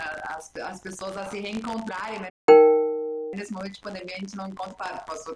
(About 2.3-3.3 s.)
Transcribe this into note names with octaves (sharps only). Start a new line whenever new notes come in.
D#4 A#4 G5